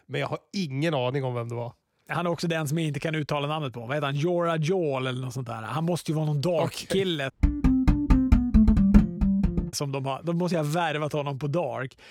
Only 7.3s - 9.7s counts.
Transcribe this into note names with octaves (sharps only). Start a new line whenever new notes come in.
D4
C4
D4
C4
B3
A3
A3
G3
G3
F3
G3
F3
D3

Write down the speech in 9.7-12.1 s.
som de har. De måste ju ha värvat honom på Dark.